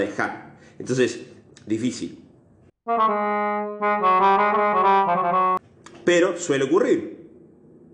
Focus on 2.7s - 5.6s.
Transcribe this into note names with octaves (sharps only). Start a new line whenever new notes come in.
A#3
A3
G#3
G#3
F#3
G3
G#3
A3
G#3
F#3
G3
F3
F#3
F3
F#3